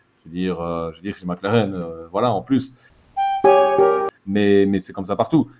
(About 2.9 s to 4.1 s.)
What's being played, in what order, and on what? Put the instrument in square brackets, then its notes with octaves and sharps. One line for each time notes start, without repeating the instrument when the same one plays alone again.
[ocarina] G5
[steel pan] G4 G#5 [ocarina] C#5
[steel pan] G4 [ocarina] A#4